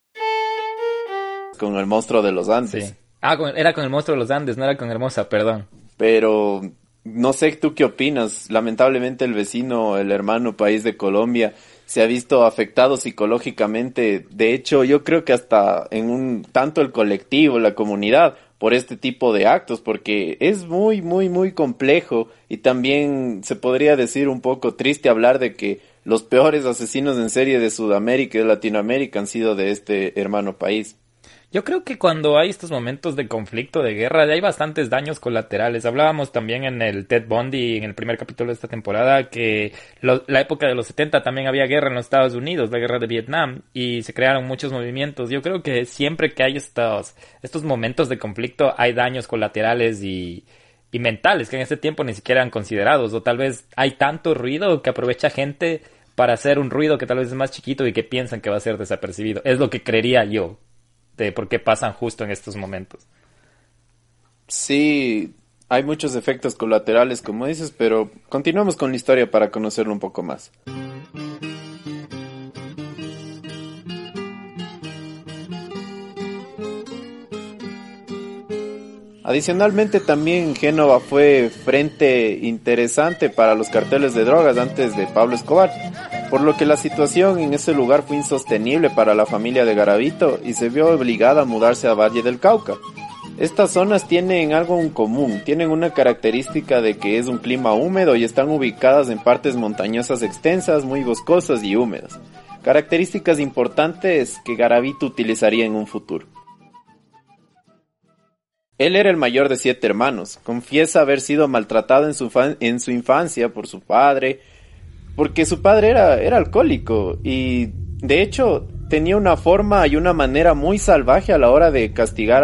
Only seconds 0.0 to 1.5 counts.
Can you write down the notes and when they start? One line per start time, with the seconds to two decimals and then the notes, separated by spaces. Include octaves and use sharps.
0.18 A4
0.79 A#4
1.09 G4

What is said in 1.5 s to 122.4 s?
Hermosa. con el monstruo de los Andes? Sí. Ah, con- era con el monstruo de los Andes, no era con Hermosa, perdón. Pero no sé tú qué opinas. Lamentablemente el vecino, el hermano país de Colombia, se ha visto afectado psicológicamente. De hecho, yo creo que hasta en un tanto el colectivo, la comunidad, por este tipo de actos, porque es muy, muy, muy complejo y también se podría decir un poco triste hablar de que los peores asesinos en serie de Sudamérica y de Latinoamérica han sido de este hermano país. Yo creo que cuando hay estos momentos de conflicto, de guerra, hay bastantes daños colaterales. Hablábamos también en el Ted Bundy, en el primer capítulo de esta temporada, que la época de los 70 también había guerra en los Estados Unidos, la guerra de Vietnam, y se crearon muchos movimientos. Yo creo que siempre que hay estos, estos momentos de conflicto, hay daños colaterales y, y mentales que en ese tiempo ni siquiera eran considerados, o tal vez hay tanto ruido que aprovecha gente para hacer un ruido que tal vez es más chiquito y que piensan que va a ser desapercibido. Es lo que creería yo de por qué pasan justo en estos momentos. Sí, hay muchos efectos colaterales, como dices, pero continuamos con la historia para conocerlo un poco más. Adicionalmente también Génova fue frente interesante para los carteles de drogas antes de Pablo Escobar, por lo que la situación en ese lugar fue insostenible para la familia de Garavito y se vio obligada a mudarse a Valle del Cauca. Estas zonas tienen algo en común, tienen una característica de que es un clima húmedo y están ubicadas en partes montañosas extensas, muy boscosas y húmedas. Características importantes que Garavito utilizaría en un futuro. Él era el mayor de siete hermanos. Confiesa haber sido maltratado en su, en su infancia por su padre, porque su padre era, era alcohólico y de hecho tenía una forma y una manera muy salvaje a la hora de castigar